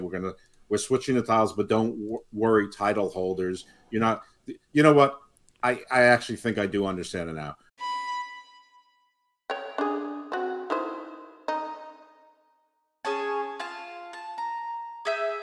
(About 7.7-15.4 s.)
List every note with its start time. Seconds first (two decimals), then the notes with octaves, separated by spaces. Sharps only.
7.80 B5
9.50 C#5 G5
9.78 D4 G#4
10.32 C4 F#4
10.70 D#3 E4 C5
11.48 D#4
13.05 C#4 G#4 C#5 A5
13.60 F4 F5 A5
14.13 A5
14.38 A#5
15.05 G#4 E5 G6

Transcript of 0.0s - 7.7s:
we're going to we're switching the titles, but don't w- worry, title holders. You're not. You know what? I I actually think I do understand it now.